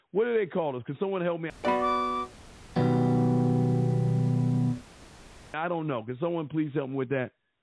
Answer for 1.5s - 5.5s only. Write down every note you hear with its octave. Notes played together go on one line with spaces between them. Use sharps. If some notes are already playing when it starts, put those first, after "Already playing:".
B3 F#4 D5 B5
D6
B2 D#3 F#3 G3 B3